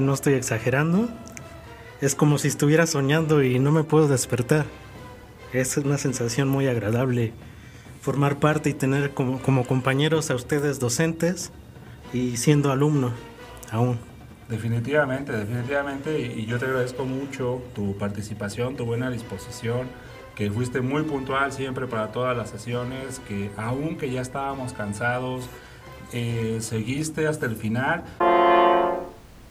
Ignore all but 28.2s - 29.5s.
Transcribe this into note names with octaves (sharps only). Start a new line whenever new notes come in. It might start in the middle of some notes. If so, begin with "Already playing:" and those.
Already playing: F#2 F3 A3 F4